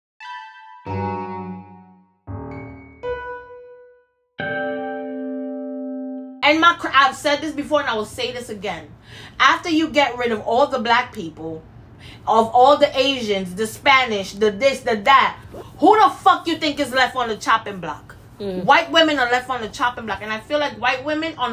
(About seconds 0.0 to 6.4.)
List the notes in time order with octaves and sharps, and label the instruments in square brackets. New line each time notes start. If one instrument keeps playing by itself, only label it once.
[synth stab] A5 B5 G6
[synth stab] G2 [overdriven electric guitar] F#3 [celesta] G#5 A#5
[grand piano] D#1
C#7
B4
[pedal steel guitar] C4 A4 D5 G5 G6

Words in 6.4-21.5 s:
And my, I've said this before, and I will say this again. After you get rid of all the black people, of all the Asians, the Spanish, the this, the that, who the fuck you think is left on the chopping block? Mhm. White women are left on the chopping block, and I feel like white women, on